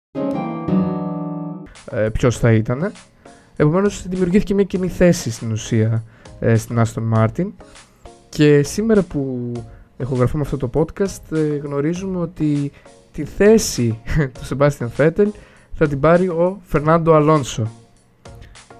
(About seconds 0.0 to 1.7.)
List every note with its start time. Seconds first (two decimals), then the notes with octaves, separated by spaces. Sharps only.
0.15 G#3 A3 C4 C#4 D#4 G#4
0.33 D3 E3 A#3 E4 G5
0.68 E3 F#3 D4 D#4 F#4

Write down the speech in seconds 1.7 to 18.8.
ε, ποιος θα ήταν Επομένως, δημιουργήθηκε μια κοινή θέση στην ουσία ε, στην Aston Martin. Και σήμερα που ηχογραφούμε αυτό το podcast, ε, γνωρίζουμε ότι τη θέση του Sebastian Vettel θα την πάρει ο Φερνάντο Αλόνσο.